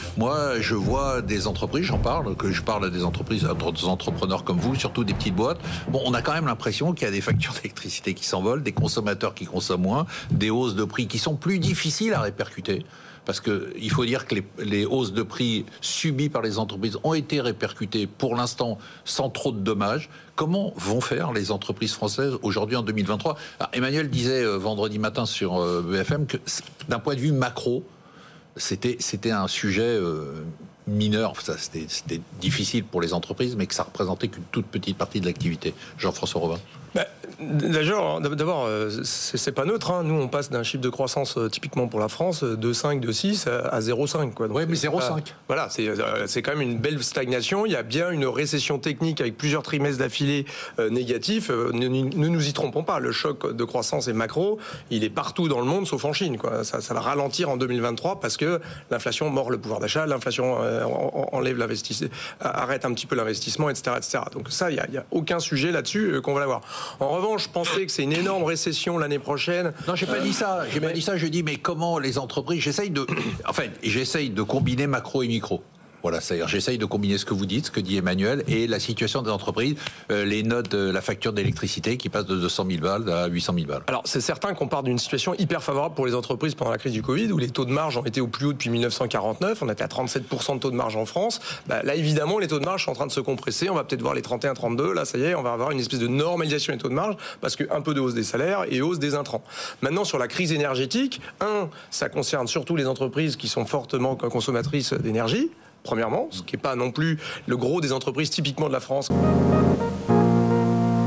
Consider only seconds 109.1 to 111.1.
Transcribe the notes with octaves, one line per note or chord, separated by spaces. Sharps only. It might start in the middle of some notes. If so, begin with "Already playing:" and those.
Already playing: F2 C#3 G3 A#3
D#5
D#5
A#4
A#2 F3 A#3 G#4
A#4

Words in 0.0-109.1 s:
Moi, je vois des entreprises, j'en parle, que je parle à des entreprises, à d'autres entrepreneurs comme vous, surtout des petites boîtes. Bon, on a quand même l'impression qu'il y a des factures d'électricité qui s'envolent, des consommateurs qui consomment moins, des hausses de prix qui sont plus difficiles à répercuter parce que il faut dire que les, hausses de prix subies par les entreprises ont été répercutées pour l'instant sans trop de dommages. Comment vont faire les entreprises françaises aujourd'hui en 2023 Emmanuel disait euh, vendredi matin sur euh, BFM que d'un point de vue macro, c'était c'était un sujet euh, mineur, c'était difficile pour les entreprises, mais que ça représentait qu'une toute petite partie de l'activité. Jean-François Robin. Bah, D'abord, d'abord, euh, c'est pas neutre. Hein. Nous, on passe d'un chiffre de croissance euh, typiquement pour la France de 5, de 6 à 0,5. Oui, mais 0,5. Voilà, euh, c'est quand même une belle stagnation. Il y a bien une récession technique avec plusieurs trimestres d'affilée négatifs. Ne, nous y trompons pas. Le choc de croissance est macro. Il est partout dans le monde, sauf en Chine. Quoi. Ça, ça va ralentir en 2023 parce que l'inflation mord le pouvoir d'achat, l'inflation enlève l'investissement, arrête un petit peu l'investissement, etc., etc. Donc ça, il n'y a, a, aucun sujet là-dessus qu'on va l'avoir. En revanche, je pensais que c'est une énorme récession l'année prochaine. Non, j'ai pas dit ça. J'ai pas dit ça. Je dis, mais comment les entreprises J'essaye de, enfin, j'essaye de combiner macro et micro. Voilà, c'est-à-dire j'essaye de combiner ce que vous dites, ce que dit Emmanuel, et la situation des entreprises, euh, les notes la facture d'électricité qui passe de 200 000 balles à 800 000 balles. Alors c'est certain qu'on part d'une situation hyper favorable pour les entreprises pendant la crise du Covid, où les taux de marge ont été au plus haut depuis 1949, on était à 37% de taux de marge en France. Bah, là évidemment les taux de marge sont en train de se compresser, on va peut-être voir les 31-32, là ça y est, on va avoir une espèce de normalisation des taux de marge, parce qu'un peu de hausse des salaires et hausse des intrants. Maintenant sur la crise énergétique, un, ça concerne surtout les entreprises qui sont fortement consommatrices d'énergie, premièrement, ce qui n'est pas non plus le gros des entreprises typiquement de la France